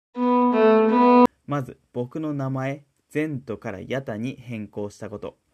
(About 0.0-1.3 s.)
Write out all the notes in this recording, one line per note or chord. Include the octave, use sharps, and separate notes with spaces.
B3
A3
B3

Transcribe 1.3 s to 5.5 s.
まず僕の名前、ゼントからヤタに変更したこと。